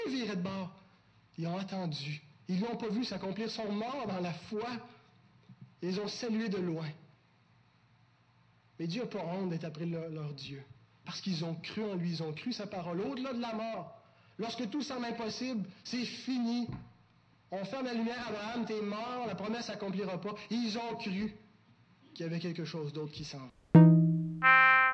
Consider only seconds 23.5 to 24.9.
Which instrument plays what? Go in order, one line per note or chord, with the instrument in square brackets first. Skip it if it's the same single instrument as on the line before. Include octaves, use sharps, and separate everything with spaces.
[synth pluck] E3 D#4
[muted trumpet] C4